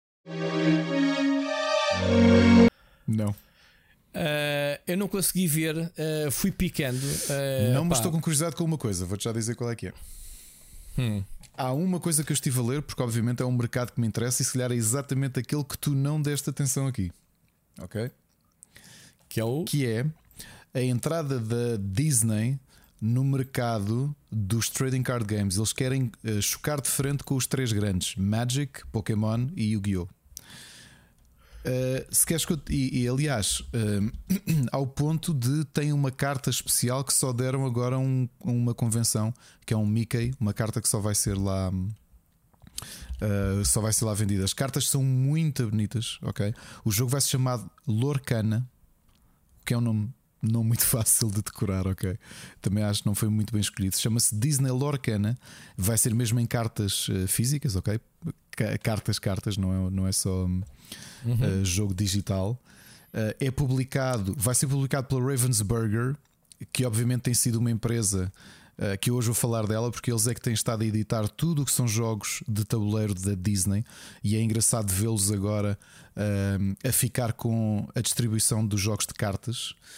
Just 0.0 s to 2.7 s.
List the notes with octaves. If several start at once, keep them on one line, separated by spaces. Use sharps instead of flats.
E3 D#4 G4 C#5
C#4 C#5 D#5 A#5
D5 D#5 G5 A5 D6
F#2 A#3 A#4 C5 C#5 C#6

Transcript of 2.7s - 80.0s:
Não. Uh, eu não consegui ver, uh, fui picando. Uh, não, mas estou com curiosidade com uma coisa, vou-te já dizer qual é que é. Hum. Há uma coisa que eu estive a ler, porque obviamente é um mercado que me interessa e se calhar é exatamente aquele que tu não deste atenção aqui. Ok? Que é o. Que é a entrada da Disney no mercado dos trading card games. Eles querem chocar de frente com os três grandes: Magic, Pokémon e Yu-Gi-Oh! Uh, se queres que eu, e, e aliás, uh, ao ponto de tem uma carta especial que só deram agora um, uma convenção, que é um Mickey, uma carta que só vai ser lá. Uh, só vai ser lá vendida. As cartas são muito bonitas, ok? O jogo vai se chamar Lorcana, que é um nome não muito fácil de decorar, ok? Também acho que não foi muito bem escolhido. Chama-se Disney Lorcana, vai ser mesmo em cartas físicas, ok? Cartas, cartas, não é, não é só uhum. uh, jogo digital. Uh, é publicado, vai ser publicado pela Ravensburger, que obviamente tem sido uma empresa uh, que hoje vou falar dela, porque eles é que têm estado a editar tudo o que são jogos de tabuleiro da Disney, e é engraçado vê-los agora uh, a ficar com a distribuição dos jogos de cartas.